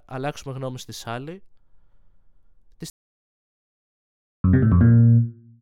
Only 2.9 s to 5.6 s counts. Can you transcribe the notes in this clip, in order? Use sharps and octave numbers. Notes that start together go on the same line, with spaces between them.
F#2
C3
A2
F2
A#2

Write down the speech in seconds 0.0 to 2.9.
αλλάξουμε γνώμη στη Σάλη τις